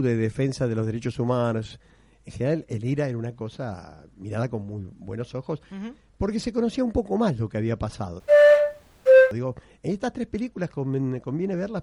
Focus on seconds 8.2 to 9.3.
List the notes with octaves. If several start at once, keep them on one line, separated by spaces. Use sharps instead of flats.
D5
C5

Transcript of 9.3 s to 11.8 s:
Digo, en estas tres películas conviene, conviene verlas